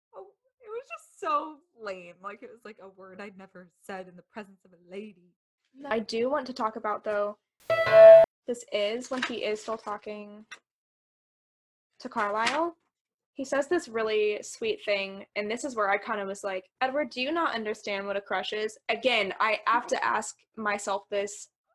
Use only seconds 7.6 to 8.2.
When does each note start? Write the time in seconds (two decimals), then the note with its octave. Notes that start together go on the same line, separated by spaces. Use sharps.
7.70 E5
7.86 D3 A3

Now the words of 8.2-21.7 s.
This is when he is still talking to Carlisle. He says this really sweet thing, and this is where I kind of was like, Edward, do you not understand what a crush is? Again, I have to ask myself this